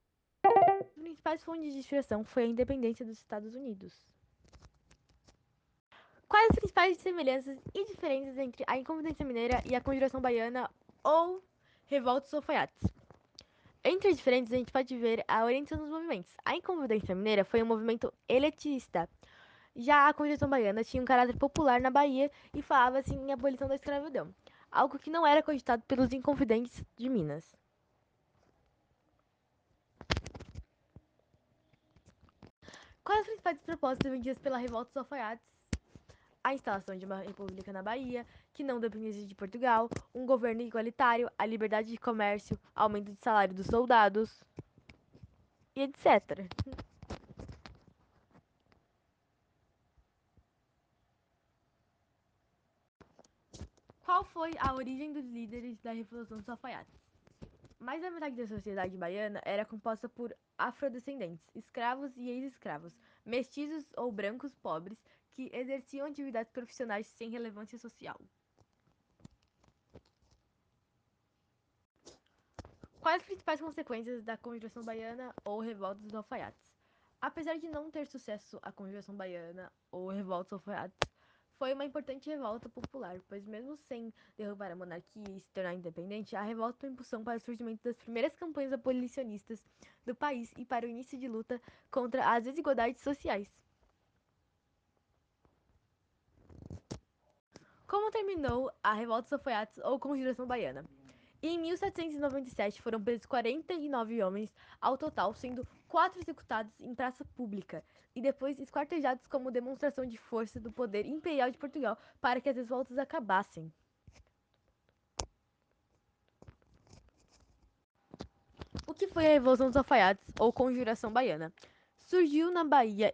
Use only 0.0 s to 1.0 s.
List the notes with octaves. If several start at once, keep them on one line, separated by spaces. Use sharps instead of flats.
G4
A#4
G4
F5
G4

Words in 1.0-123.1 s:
principais fontes de inspiração foi a independência dos Estados Unidos. Quais as principais semelhanças e diferenças entre a Inconfidência Mineira e a Conjuração Baiana ou Revolta dos Alfaiates? Entre as diferenças, a gente pode ver a orientação dos movimentos. A Inconfidência Mineira foi um movimento elitista. Já a Conjuração Baiana tinha um caráter popular na Bahia e falava-se em abolição da escravidão algo que não era cogitado pelos inconfidentes de Minas. Quais as principais propostas vendidas pela Revolta dos Alfaiates? A instalação de uma república na Bahia, que não dependesse de Portugal, um governo igualitário, a liberdade de comércio, aumento de salário dos soldados e etc. Qual foi a origem dos líderes da Revolução dos Alfaiates? Mais da metade da sociedade baiana era composta por afrodescendentes, escravos e ex-escravos, mestiços ou brancos pobres que exerciam atividades profissionais sem relevância social. Quais as principais consequências da Conjuração Baiana ou Revolta dos Alfaiates? Apesar de não ter sucesso a Conjuração Baiana ou Revolta dos Alfaiates, foi uma importante revolta popular, pois mesmo sem derrubar a monarquia e se tornar independente, a revolta foi impulsão para o surgimento das primeiras campanhas abolicionistas do país e para o início de luta contra as desigualdades sociais. Como terminou a Revolta dos Alfaiates ou Conjuração Baiana? Em 1797 foram presos 49 homens ao total, sendo quatro executados em praça pública e depois esquartejados como demonstração de força do poder imperial de Portugal para que as revoltas acabassem. O que foi a Revolução dos Alfaiates ou Conjuração Baiana? Surgiu na Bahia